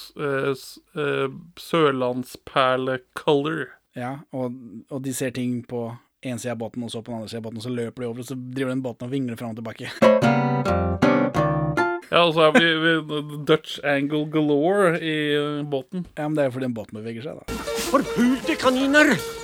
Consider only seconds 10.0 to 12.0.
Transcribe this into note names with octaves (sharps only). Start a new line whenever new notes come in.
A3 C5 C#5 D#5 B5
C#3 G3 A#3 B3
F2 G3
C3 D#3 G3 B3 C#4 D4
C#2 D#3 D5
F4 A5